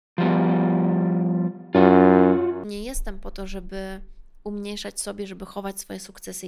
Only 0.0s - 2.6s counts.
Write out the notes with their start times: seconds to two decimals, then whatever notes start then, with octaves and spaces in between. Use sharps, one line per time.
0.18 F3 G3 B3
1.75 F#2 F4 F#4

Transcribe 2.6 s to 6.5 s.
nie jestem po to, żeby umniejszać sobie, żeby chować swoje sukcesy